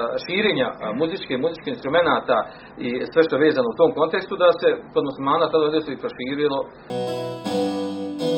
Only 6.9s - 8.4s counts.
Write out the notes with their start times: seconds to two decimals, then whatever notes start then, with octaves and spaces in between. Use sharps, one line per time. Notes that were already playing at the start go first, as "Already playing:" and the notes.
Already playing: B2 F#3 B3
7.07 E4
7.45 G2 F#3 B3 D4
8.19 E3 B3 D4